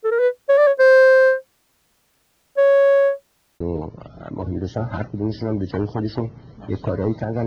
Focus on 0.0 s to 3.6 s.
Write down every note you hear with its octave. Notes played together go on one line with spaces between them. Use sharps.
A4
A#4
B4
C#5
D5
C#5
C5
C#5